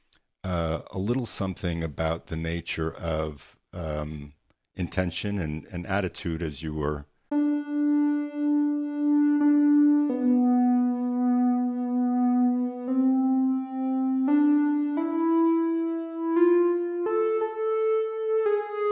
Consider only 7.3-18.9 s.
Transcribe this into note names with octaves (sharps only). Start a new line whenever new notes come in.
D4
D4
B3
C4
D4
E4
F4
A4
A4
G#4